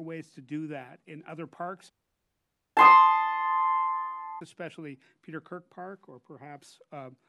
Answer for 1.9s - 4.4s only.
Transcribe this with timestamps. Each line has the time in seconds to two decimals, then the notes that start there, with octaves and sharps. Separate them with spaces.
2.77 A5 C6 D#6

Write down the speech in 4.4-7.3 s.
especially Peter Kirk Park or perhaps uh,